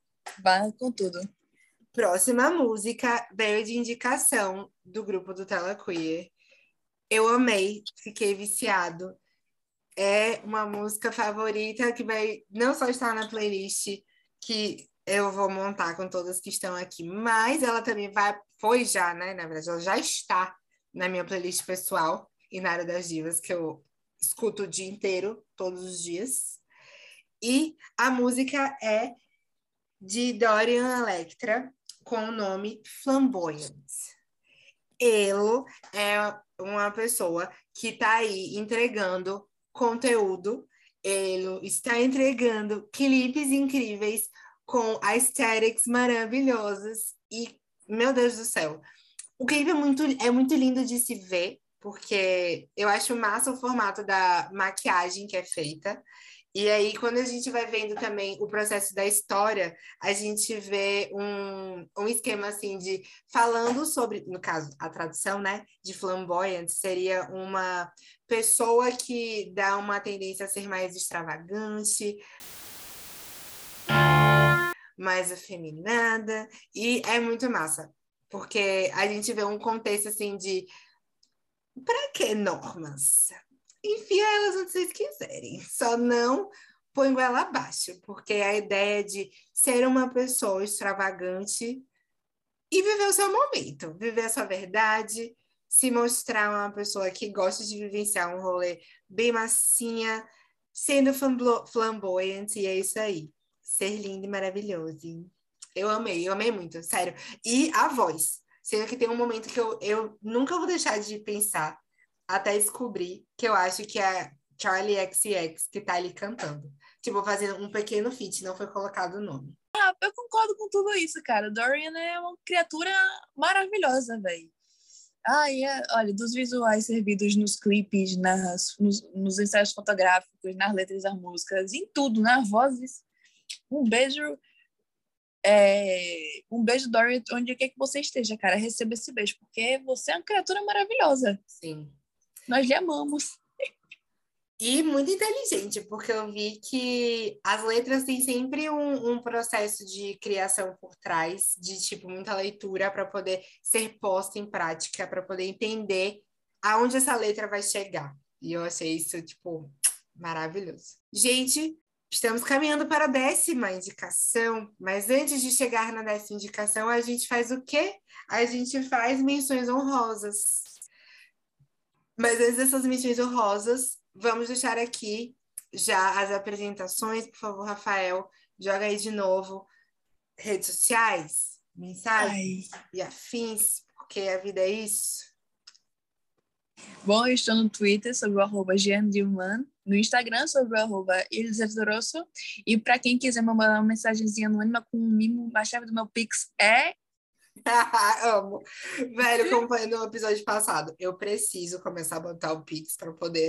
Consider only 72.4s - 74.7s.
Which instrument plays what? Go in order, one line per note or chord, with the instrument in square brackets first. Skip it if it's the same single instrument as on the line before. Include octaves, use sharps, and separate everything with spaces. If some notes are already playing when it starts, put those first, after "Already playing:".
[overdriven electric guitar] D2 [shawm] F4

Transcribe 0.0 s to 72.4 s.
Vai com tudo. Próxima música veio de indicação do grupo do Tela Queer. Eu amei, fiquei viciado. É uma música favorita que vai não só estar na playlist que eu vou montar com todas que estão aqui, mas ela também vai, foi já, né? Na verdade, ela já está na minha playlist pessoal e na área das divas, que eu escuto o dia inteiro, todos os dias. E a música é de Dorian Electra, com o nome Flamboyant. Elo é uma pessoa que está aí entregando conteúdo, ele está entregando clipes incríveis com aesthetics maravilhosas e, meu Deus do céu, o clipe é muito, é muito lindo de se ver, porque eu acho massa o formato da maquiagem que é feita. E aí, quando a gente vai vendo também o processo da história, a gente vê um, um esquema assim de falando sobre, no caso, a tradução, né, de flamboyant seria uma pessoa que dá uma tendência a ser mais extravagante,